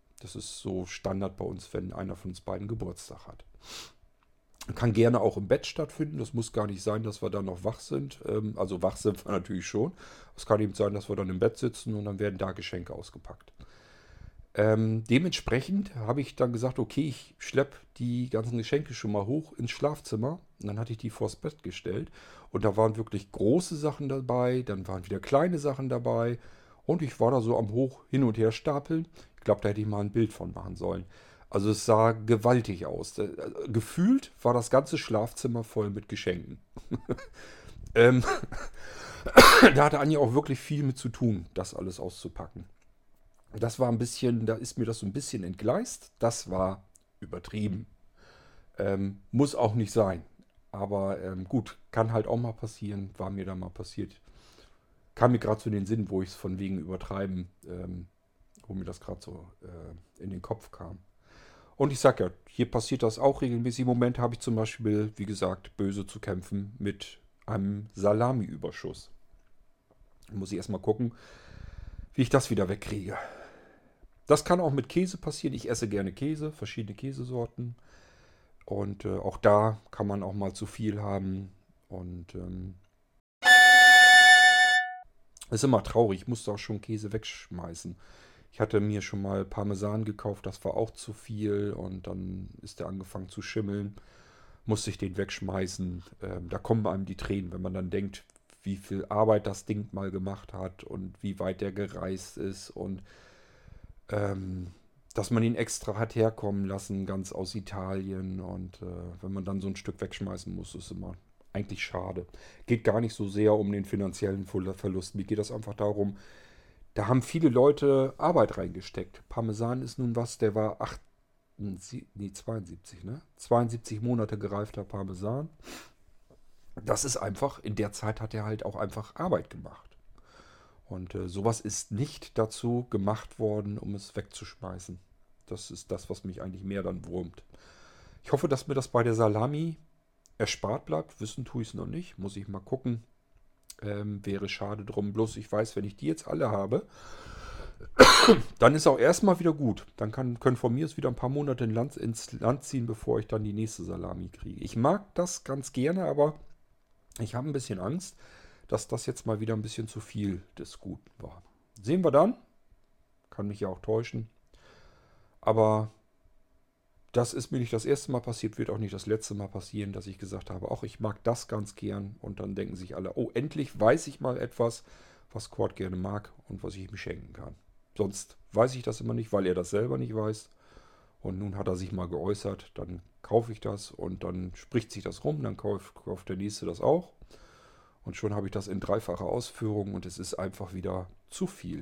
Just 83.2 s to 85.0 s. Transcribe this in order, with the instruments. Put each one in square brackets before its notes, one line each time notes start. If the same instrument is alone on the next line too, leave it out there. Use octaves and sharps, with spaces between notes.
[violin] F#5 A6